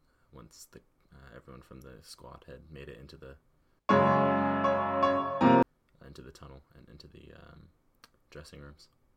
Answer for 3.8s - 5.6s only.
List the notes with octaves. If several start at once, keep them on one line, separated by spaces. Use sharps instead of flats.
F#2 C#3 G#3 C#5
C#5
C#5
C3 F3 A#3 A#5